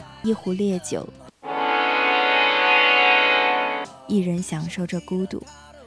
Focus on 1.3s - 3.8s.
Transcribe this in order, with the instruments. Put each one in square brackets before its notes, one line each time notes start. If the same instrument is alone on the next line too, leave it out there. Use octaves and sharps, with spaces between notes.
[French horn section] D3 E3 G#3 B3 C#4